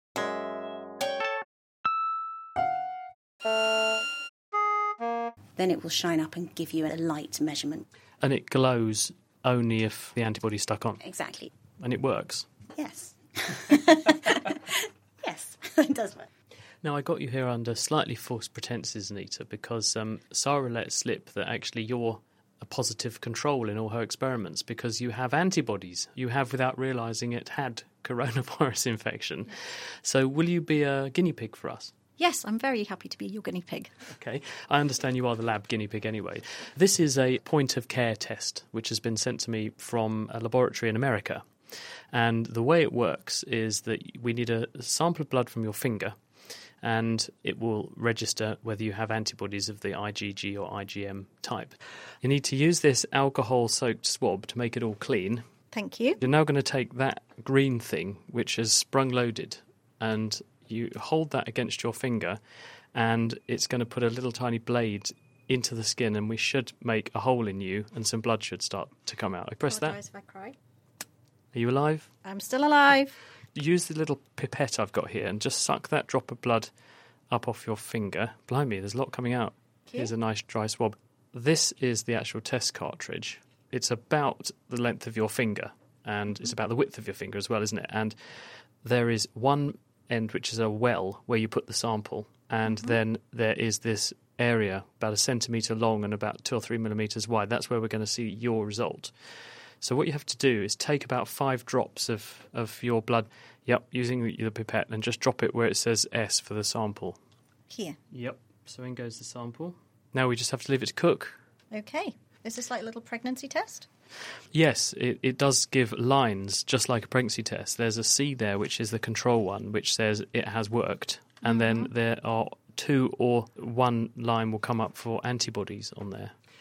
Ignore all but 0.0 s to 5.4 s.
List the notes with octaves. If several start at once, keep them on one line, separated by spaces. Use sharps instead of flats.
F#2 G#3 E5
C#5 G5
A4 A5
E6
F5 F#5
A3 F6
G#4
A#3